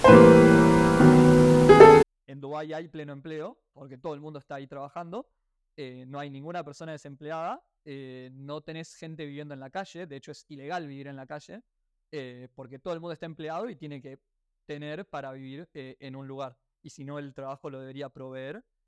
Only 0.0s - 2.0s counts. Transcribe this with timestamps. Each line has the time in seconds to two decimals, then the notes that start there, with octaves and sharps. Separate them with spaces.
0.04 C5
0.08 A2 E3 G3 A#3 B4
1.00 D#3 F#3 B3
1.69 G#4
1.80 A4